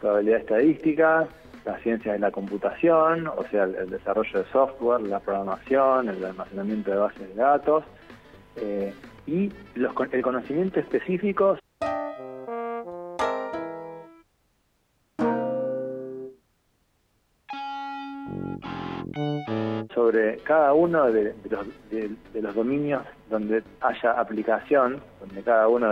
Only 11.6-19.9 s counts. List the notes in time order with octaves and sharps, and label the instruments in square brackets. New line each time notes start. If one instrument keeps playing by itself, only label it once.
[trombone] D4 [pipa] D#5 [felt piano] E5 G5
[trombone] C3
A#3
F3
[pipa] G#3 A#4 E5 [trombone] C4 [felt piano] A5 A#5 D6
[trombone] E3 [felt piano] E4
[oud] C3 E3 [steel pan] A#3 D#4
[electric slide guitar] C#4 G#5
[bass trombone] F#1
[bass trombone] F1 [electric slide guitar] C#4 F4 G4
[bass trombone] D3 [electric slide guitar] F#5
[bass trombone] A2 [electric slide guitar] G#4 D5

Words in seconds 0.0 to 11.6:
probabilidades estadísticas, las ciencias de la computación, o sea, el, desarrollo de software, la programación, el almacenamiento de bases de datos, eh, y el conocimiento específico